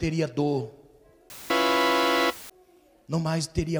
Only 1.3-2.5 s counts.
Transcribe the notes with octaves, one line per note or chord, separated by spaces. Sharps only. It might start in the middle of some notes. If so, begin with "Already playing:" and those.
C#4 E4 F4 B4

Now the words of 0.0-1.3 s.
teria dor,